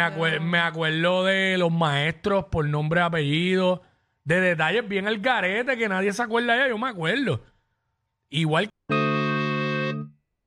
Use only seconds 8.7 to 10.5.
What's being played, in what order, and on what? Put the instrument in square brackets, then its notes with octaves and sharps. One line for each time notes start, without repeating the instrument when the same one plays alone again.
[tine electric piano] D3 A3 D#6 [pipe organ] F#4 C5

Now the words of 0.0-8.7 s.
acue- me acuerdo de los maestros por nombre, apellido, de detalles bien al garete que nadie se acuerda de ella, yo me acuerdo. Igual